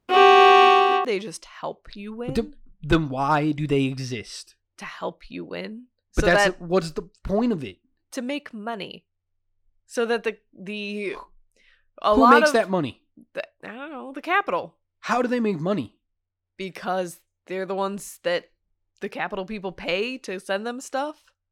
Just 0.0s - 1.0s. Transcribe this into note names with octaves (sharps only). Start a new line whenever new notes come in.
F#4 G4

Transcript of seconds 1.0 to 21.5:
They just help you win. Then- Then why do they exist? to help you win. But so that's that what's the point of it? to make money. So that the the a Who makes that money? the, I don't know, the Capitol How do they make money? because they're the ones that the Capitol people pay to send them stuff.